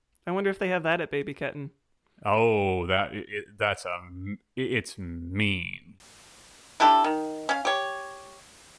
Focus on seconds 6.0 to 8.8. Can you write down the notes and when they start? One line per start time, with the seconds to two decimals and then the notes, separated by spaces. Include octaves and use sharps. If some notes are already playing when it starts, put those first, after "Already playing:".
6.80 D4 E4 G4 A4
7.04 D#3
7.49 C#4 F5
7.65 G4 C#5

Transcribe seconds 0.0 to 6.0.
I wonder if they have that at Baby Kitten. oh, that it, that's a it's mean.